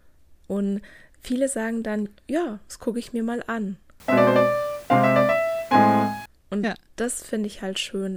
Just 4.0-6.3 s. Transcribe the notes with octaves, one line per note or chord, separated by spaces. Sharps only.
B2 G#3 C4 E5
D5
C5
D5
C3 G#3 C4 F5
E5
D5
E5
A2 G#3 C4 G#5